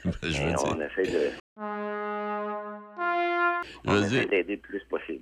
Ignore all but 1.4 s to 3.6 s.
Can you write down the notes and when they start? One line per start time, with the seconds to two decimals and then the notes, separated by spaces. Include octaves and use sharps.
1.59 G#3
2.99 F4